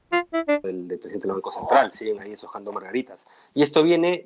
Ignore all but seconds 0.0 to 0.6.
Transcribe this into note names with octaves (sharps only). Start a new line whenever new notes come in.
F4
E4
D4